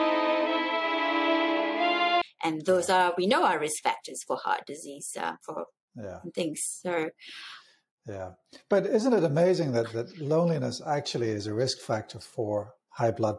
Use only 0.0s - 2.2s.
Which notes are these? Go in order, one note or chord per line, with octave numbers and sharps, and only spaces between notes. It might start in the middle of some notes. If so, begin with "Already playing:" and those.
Already playing: C4 D#4 E4 A4 D#5
E4 E5
A3 D4 F4 G#4
F4 F5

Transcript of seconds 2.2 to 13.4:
And those are, we know, are risk factors for heart disease, uh, for things. So, yeah. But isn't it amazing that, that loneliness actually is a risk factor for high blood